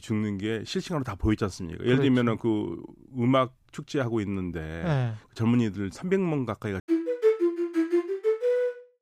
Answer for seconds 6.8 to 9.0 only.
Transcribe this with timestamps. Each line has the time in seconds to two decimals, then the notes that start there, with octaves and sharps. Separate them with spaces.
6.88 E4
7.06 B4
7.22 A4
7.40 F4
7.57 F4
7.74 E4
7.91 F4
8.08 G4
8.24 A4
8.42 B4